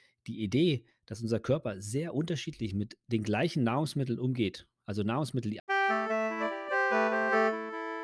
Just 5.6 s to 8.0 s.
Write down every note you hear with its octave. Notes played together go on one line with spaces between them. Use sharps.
G4 G5
A3 A4
A3 E5
E4
D5
G4
G4 C5
A3 B4
G4 C5
A3 A4
E4
E4